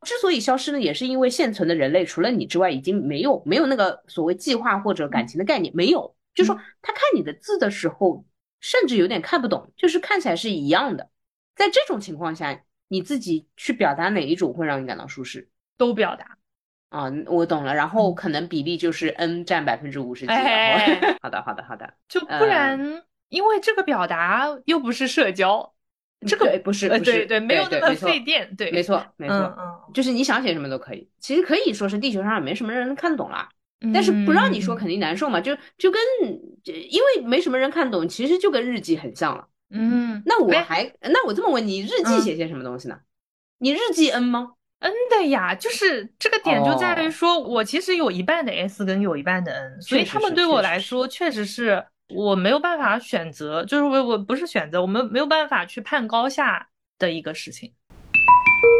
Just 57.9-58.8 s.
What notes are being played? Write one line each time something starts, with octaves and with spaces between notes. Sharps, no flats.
E7
B5
D7
A#4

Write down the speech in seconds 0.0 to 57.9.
之所以消失呢，也是因为现存的人类除了你之外，已经没有没有那个所谓计划或者感情的概念，没有。就说他看你的字的时候，甚至有点看不懂，就是看起来是一样的。在这种情况下，你自己去表达哪一种会让你感到舒适都表达。啊？我懂了。然后嗯可能比例就是 n 占百分之五十几。好的，好的，好的。就不然，因为这个表达又不是社交，这个对不是呃不是对对，没有那么费电，对，没错，没错。嗯嗯，就是你想写什么都可以，其实可以说是地球上也没什么人能看懂啦，但是不让你说嗯肯定难受嘛，就就跟就因为没什么人看懂，其实就跟日记很像了。嗯，那我哎还那我这么问你，日记嗯写些什么东西呢？你日记 N 吗？N 的呀，就是这个点就在于哦说，我其实有一半的 S 跟有一半的 N，所以他们对我来说确实是我没有办法选择，就是我我不是选择，我们没有办法去判高下的一个事情。